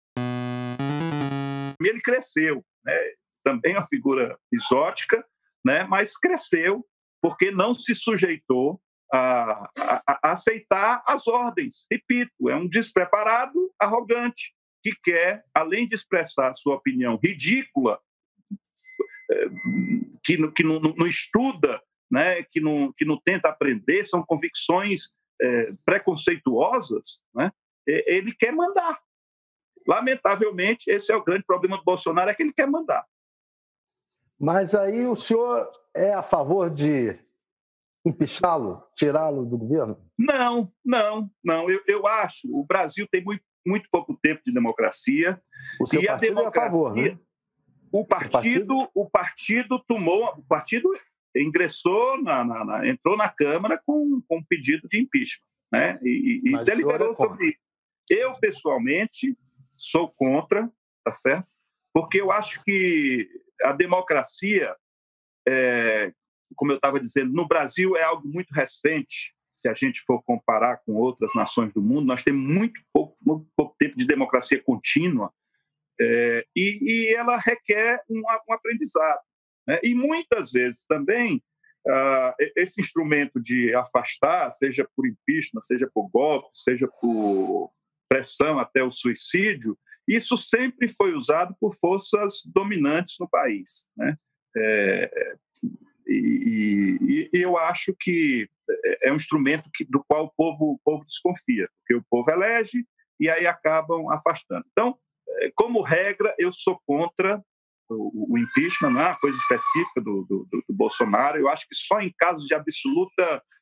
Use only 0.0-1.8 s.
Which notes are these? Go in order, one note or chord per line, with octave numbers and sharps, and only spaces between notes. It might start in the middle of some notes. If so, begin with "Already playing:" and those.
B2
C#3
D3
E3
D3
C#3
C#3